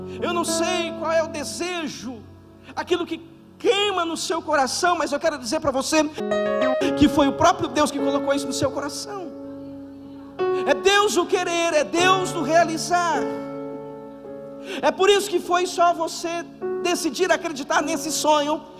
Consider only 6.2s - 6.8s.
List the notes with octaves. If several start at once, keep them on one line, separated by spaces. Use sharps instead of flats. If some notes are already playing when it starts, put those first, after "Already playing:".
Already playing: G#3 F#4
D#5
C#5
C4 D#5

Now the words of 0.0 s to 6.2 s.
eu não sei qual é o desejo, aquilo que queima no seu coração, mas eu quero dizer para você